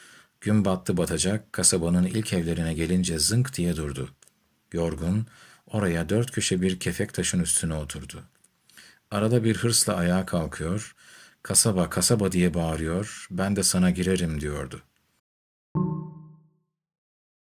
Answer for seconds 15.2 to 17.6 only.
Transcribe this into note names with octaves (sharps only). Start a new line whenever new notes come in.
D#3 F#3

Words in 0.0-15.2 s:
Gün battı batacak, kasabanın ilk evlerine gelince zınk diye durdu. Yorgun, oraya dört köşe bir kefek taşın üstüne oturdu. Arada bir hırsla ayağa kalkıyor, kasaba kasaba diye bağırıyor, ben de sana girerim diyordu.